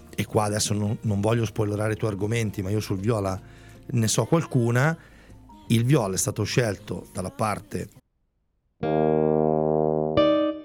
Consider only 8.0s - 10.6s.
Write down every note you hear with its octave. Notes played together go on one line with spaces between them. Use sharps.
D#2 A#3
D#4 D5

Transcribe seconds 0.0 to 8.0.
e qua adesso non, non voglio spoilerare i tuoi argomenti, ma io sul viola ne so qualcuna, il viola è stato scelto dalla parte